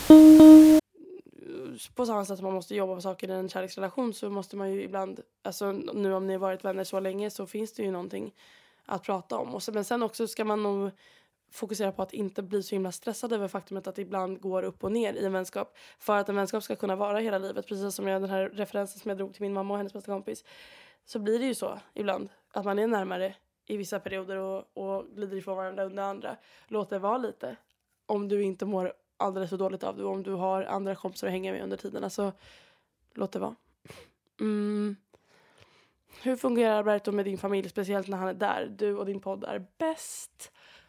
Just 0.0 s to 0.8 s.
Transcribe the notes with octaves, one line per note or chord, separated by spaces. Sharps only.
D#4
D#4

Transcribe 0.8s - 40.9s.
på samma sätt som man måste jobba på saker i en kärleksrelation så måste man ju ibland, alltså nu om ni har varit vänner så länge så finns det ju någonting att prata om. Och så, men sen också ska man nog fokusera på att inte bli så himla stressad över faktumet att det ibland går upp och ner i en vänskap. För att en vänskap ska kunna vara hela livet, precis som jag, den här referensen som jag drog till min mamma och hennes bästa kompis. Så blir det ju så ibland, att man är närmare i vissa perioder och, och glider ifrån varandra under andra. Låt det vara lite. Om du inte mår alldeles för dåligt av det och om du har andra kompisar att hänga med under tiden. Alltså, låt det vara. Mm. Hur fungerar Alberto med din familj, speciellt när han är där? Du och din podd är bäst.